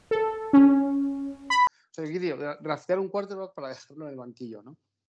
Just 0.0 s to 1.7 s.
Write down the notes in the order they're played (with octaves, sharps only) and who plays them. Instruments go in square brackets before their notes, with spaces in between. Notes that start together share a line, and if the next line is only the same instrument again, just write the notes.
[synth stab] A4
C#4
B5